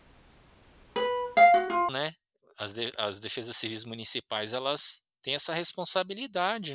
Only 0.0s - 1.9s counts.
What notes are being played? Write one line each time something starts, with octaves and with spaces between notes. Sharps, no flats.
B4
F5
F#4
F4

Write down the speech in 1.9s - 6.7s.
né, as, de, as defesas civis municipais elas têm essa responsabilidade,